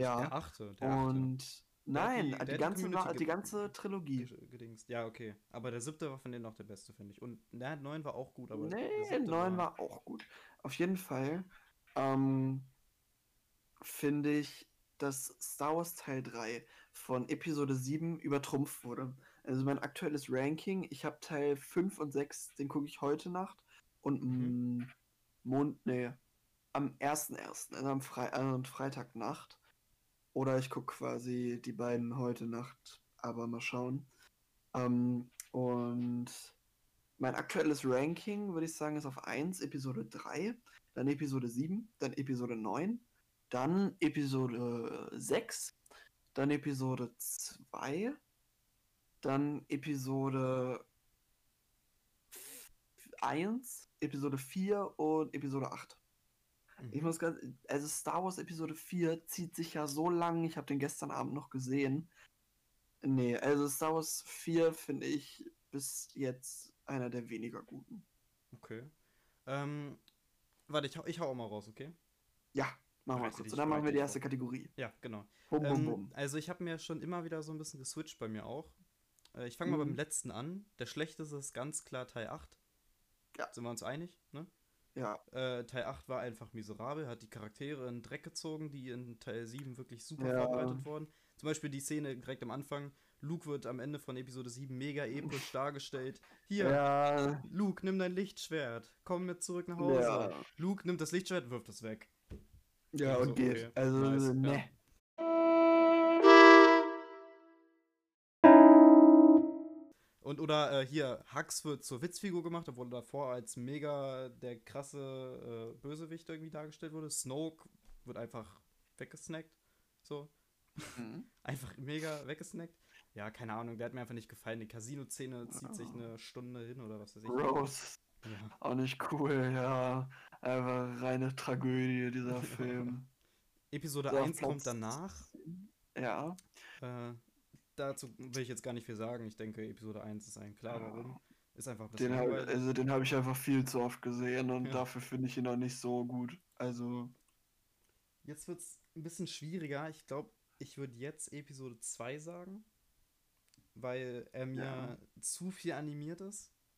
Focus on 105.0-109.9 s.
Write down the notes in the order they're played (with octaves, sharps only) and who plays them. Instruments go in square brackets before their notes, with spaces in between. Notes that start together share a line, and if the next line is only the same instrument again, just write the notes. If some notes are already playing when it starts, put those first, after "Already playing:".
[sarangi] E4
[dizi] E4 [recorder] G4 [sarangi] A#4
[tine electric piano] C#4 D#4 E4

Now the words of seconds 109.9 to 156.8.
Und oder äh, hier, Hux wird zur Witzfigur gemacht, obwohl er davor als mega der krasse äh, Bösewicht irgendwie dargestellt wurde. Snoke wird einfach weggesnackt. So. Mhm. Einfach mega weggesnackt. Ja, keine Ahnung, der hat mir einfach nicht gefallen. Die Casino-Szene zieht sich Oh. eine Stunde hin oder was weiß ich. Rose, Ja. auch nicht cool, ja. Einfach reine Tragödie, dieser Film. Episode So, auf 1 kommt danach. Ja. Äh, dazu will ich jetzt gar nicht viel sagen. Ich denke, Episode 1 ist ein klar, Ja. warum. Ist einfach ein Den hab, also den habe ich einfach viel zu oft gesehen und Ja. dafür finde ich ihn auch nicht so gut. Also, Jetzt wird es ein bisschen schwieriger. Ich glaube, ich würde jetzt Episode 2 sagen, weil er mir Ja. zu viel animiert ist.